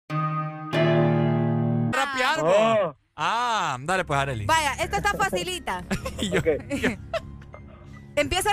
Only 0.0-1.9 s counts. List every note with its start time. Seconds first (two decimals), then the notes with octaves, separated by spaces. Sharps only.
0.10 D#3
0.73 A#2 D#3 F4 G#4 D5 E5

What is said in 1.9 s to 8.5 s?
a rapear, Oh. vos. Ah, dale pues, Arely. Vaya, esta está facilita. Y yo- Ok. Empieza